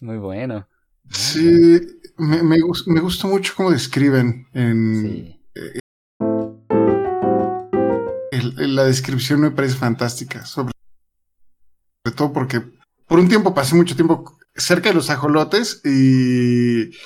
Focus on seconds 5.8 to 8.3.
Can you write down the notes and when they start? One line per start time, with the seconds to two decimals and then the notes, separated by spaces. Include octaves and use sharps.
6.20 A2 A3 C4
6.70 A2 G3 C4 A4
6.87 G4
7.05 F#4
7.22 A2 G3 C4 F#4
7.39 F#4
7.73 A2 G3 C4 G4
7.89 A#4
8.06 C5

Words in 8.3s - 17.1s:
la descripción me parece fantástica. Sobre, todo porque por un tiempo pasé mucho tiempo cerca de los ajolotes y